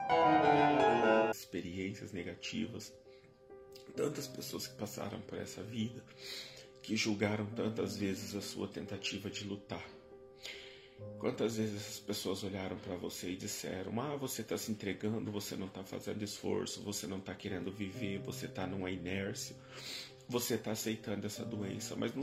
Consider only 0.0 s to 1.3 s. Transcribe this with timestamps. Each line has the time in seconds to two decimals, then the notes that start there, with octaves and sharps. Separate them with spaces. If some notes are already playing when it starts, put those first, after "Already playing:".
Already playing: G5
0.09 E3 F#5
0.21 F5
0.24 D#3
0.32 F#5
0.41 D3 G5
0.56 D3 G5
0.71 C3
0.80 G#5
0.88 A#2
1.02 A2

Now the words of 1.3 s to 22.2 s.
experiências negativas, tantas pessoas que passaram por essa vida, que julgaram tantas vezes a sua tentativa de lutar. Quantas vezes essas pessoas olharam para você e disseram: Ah, você está se entregando, você não está fazendo esforço, você não está querendo viver, você está numa inércia, você está aceitando essa doença, mas não